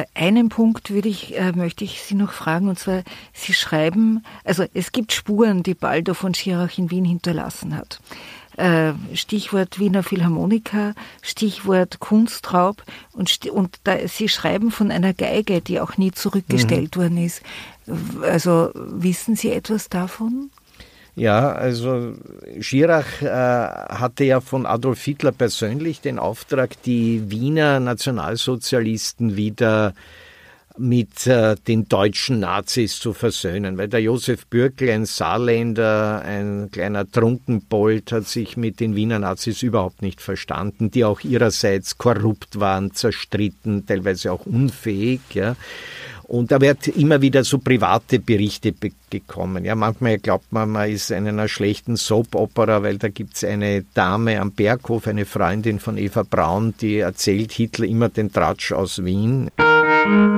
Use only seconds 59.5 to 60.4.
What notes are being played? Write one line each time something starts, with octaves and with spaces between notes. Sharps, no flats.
D#3 A#4
D#4
G#3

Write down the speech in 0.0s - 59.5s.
Äh, einen Punkt würde ich, äh, möchte ich Sie noch fragen, und zwar, Sie schreiben, also es gibt Spuren, die Baldo von Schirach in Wien hinterlassen hat. Äh, Stichwort Wiener Philharmoniker, Stichwort Kunstraub und, und da, Sie schreiben von einer Geige, die auch nie zurückgestellt mhm. worden ist. Also wissen Sie etwas davon? Ja, also Schirach äh, hatte ja von Adolf Hitler persönlich den Auftrag, die Wiener Nationalsozialisten wieder mit äh, den deutschen Nazis zu versöhnen, weil der Josef Bürkel, ein Saarländer, ein kleiner Trunkenbold, hat sich mit den Wiener Nazis überhaupt nicht verstanden, die auch ihrerseits korrupt waren, zerstritten, teilweise auch unfähig. Ja. Und da wird immer wieder so private Berichte gekommen. Ja, manchmal glaubt man, man ist in einer schlechten Soap-Opera, weil da gibt's eine Dame am Berghof, eine Freundin von Eva Braun, die erzählt Hitler immer den Tratsch aus Wien,